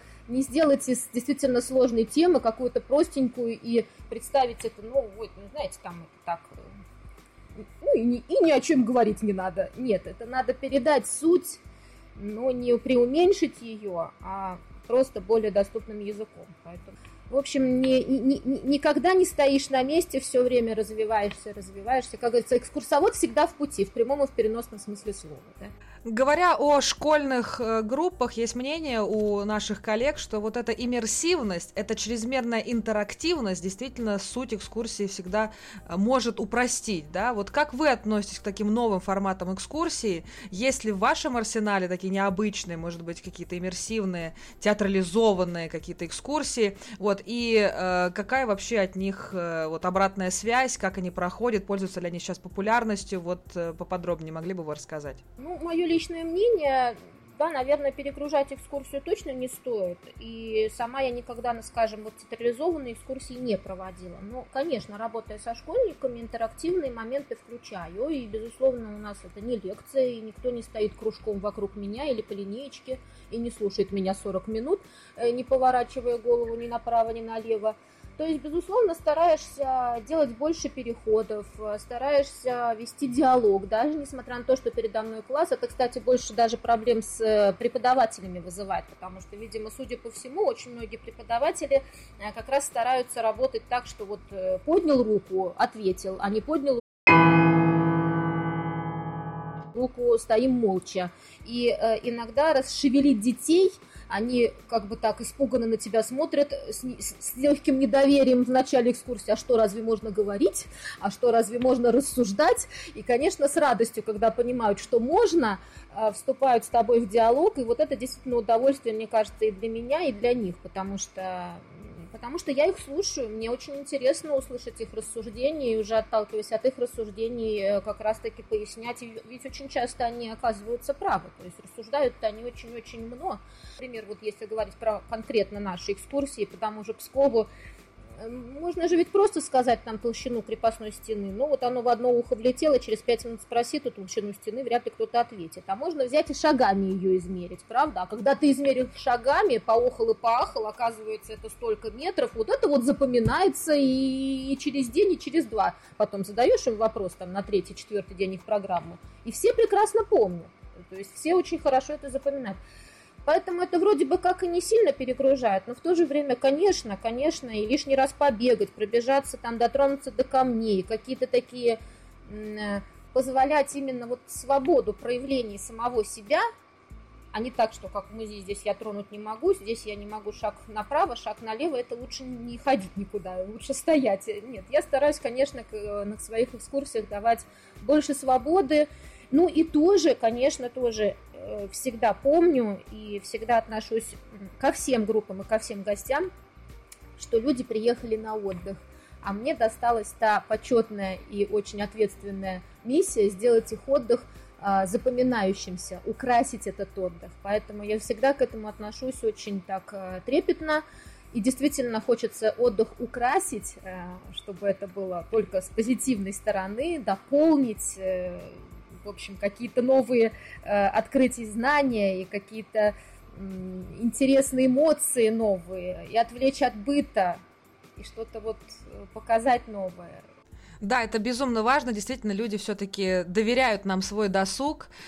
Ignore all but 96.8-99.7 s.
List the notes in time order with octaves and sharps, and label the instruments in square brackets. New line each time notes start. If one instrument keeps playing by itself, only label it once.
[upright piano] D#1 E3 B5 C7 D#7